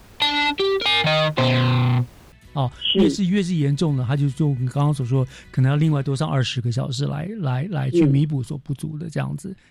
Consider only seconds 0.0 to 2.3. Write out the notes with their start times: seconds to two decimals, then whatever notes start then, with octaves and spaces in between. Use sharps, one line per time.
0.22 D4 A5
0.59 G4
0.81 A#4 G#5
1.04 D#3 D#5
1.38 B2 C5